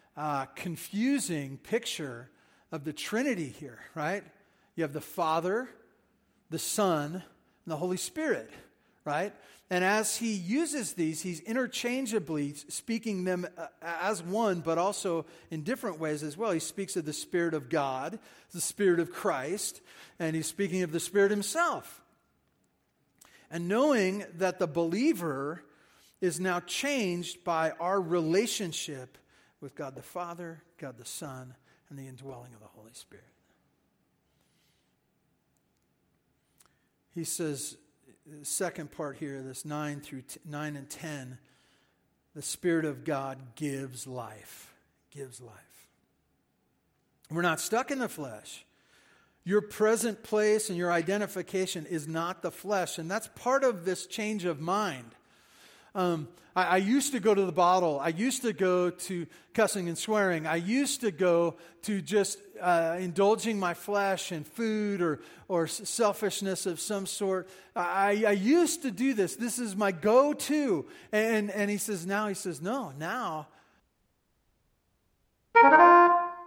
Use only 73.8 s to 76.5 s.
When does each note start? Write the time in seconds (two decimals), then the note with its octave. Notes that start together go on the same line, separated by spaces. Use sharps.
75.55 A#4
75.63 C#4
75.71 D#4
75.79 F4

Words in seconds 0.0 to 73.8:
uh, confusing picture of the Trinity here, right? You have the Father, the Son, and the Holy Spirit, right? And as he uses these, he's interchangeably speaking them uh, as one, but also in different ways as well. He speaks of the Spirit of God, the Spirit of Christ, and he's speaking of the Spirit himself. And knowing that the believer is now changed by our relationship with God the Father, God the Son, and the indwelling of the Holy Spirit. He says, second part here, this 9 through t- 9 and 10, the Spirit of God gives life. Gives life. We're not stuck in the flesh. Your present place and your identification is not the flesh. And that's part of this change of mind. Um, I, I, used to go to the bottle. I used to go to cussing and swearing. I used to go to just uh, indulging my flesh and food or, or selfishness of some sort. I, I used to do this. This is my go to. And, and he says, now, he says, no, now